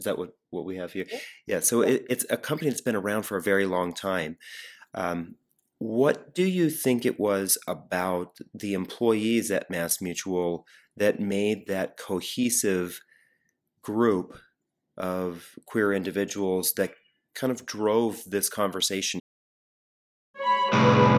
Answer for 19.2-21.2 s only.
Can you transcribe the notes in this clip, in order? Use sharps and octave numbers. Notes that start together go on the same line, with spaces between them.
C#5 B5
C2 A2 G#4 B4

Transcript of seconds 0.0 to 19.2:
that what, what we have here? Yeah. yeah so it, it's a company that's been around for a very long time. Um, what do you think it was about the employees at Mass Mutual that made that cohesive group of queer individuals that kind of drove this conversation